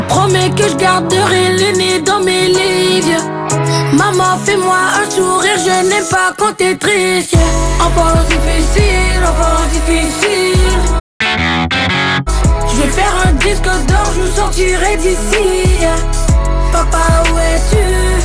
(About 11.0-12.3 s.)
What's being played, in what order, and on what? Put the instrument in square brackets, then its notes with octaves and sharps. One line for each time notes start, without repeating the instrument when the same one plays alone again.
[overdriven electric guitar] A3 F#4
E2
F#2 C4
C#3 F#3